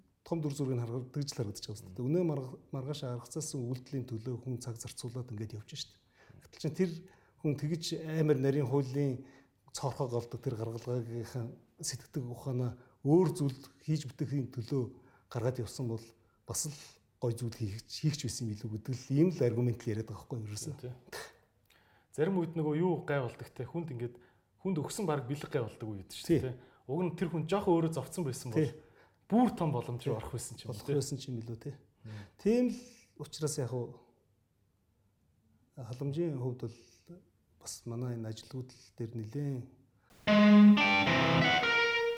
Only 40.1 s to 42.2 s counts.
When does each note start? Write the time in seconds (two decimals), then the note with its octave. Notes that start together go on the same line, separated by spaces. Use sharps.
40.28 G#3
40.77 D4 G5
41.07 C3 E3
41.42 E5 F#5
41.63 A#4